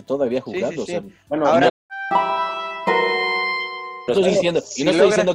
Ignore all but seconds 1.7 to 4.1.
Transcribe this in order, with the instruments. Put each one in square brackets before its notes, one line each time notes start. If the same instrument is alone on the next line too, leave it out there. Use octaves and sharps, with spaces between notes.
[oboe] G5
[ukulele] G4 B5 [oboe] E5
[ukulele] F#4 A#4 B4 [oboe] C6